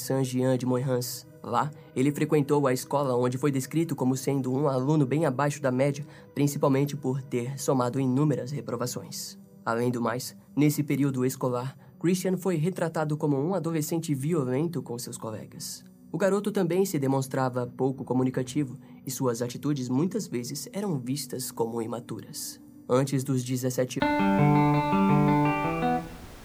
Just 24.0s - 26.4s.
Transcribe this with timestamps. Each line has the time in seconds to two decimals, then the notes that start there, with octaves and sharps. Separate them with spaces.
24.02 D4
24.19 G3
24.39 D3
24.55 D4
24.74 D4
24.92 G3
25.09 D3
25.28 D4
25.45 G4
25.64 E3
25.82 B3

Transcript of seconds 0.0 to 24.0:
Saint-Jean de Moirans. Lá, ele frequentou a escola onde foi descrito como sendo um aluno bem abaixo da média, principalmente por ter somado inúmeras reprovações. Além do mais, nesse período escolar, Christian foi retratado como um adolescente violento com seus colegas. O garoto também se demonstrava pouco comunicativo e suas atitudes muitas vezes eram vistas como imaturas. Antes dos 17